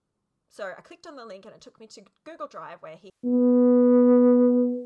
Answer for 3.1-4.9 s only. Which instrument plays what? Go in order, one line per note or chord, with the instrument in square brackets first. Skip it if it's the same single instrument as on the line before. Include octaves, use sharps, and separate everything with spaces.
[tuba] B3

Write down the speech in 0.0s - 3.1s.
So I clicked on the link, and it took me to Google Drive, where he